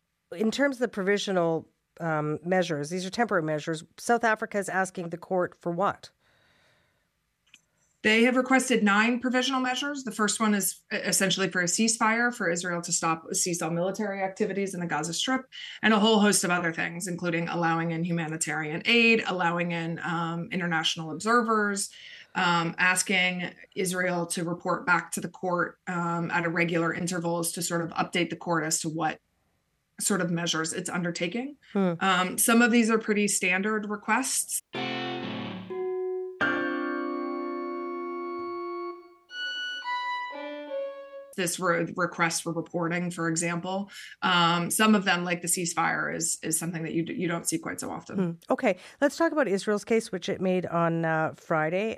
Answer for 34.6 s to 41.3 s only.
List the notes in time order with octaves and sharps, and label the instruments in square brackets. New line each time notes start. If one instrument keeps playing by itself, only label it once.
[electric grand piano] C3 A3 D7 [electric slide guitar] F4 F#5
[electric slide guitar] A2 F#3
[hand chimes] F#4
[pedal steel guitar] C4 D4 D5 [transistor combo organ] F4 C#6 [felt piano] F6 G6
[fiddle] F#6
B5
D4
C#5